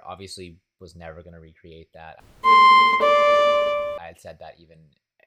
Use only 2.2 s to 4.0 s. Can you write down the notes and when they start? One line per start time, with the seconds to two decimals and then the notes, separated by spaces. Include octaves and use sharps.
2.45 C6
3.02 D5